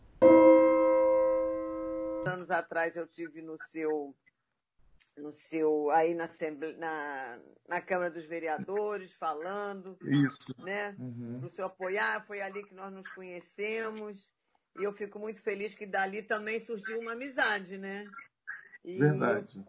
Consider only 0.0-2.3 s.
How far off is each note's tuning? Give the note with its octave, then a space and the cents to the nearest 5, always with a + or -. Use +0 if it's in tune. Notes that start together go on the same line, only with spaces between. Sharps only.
E4 -45 C5 +0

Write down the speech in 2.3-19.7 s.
anos atrás eu tive no seu, no seu, aí na, na, na Câmara dos Vereadores, falando. Isso. Né? Uhum. Para o senhor apoiar, foi ali que nós nos conhecemos. E eu fico muito feliz que dali também surgiu uma amizade, né? E Verdade.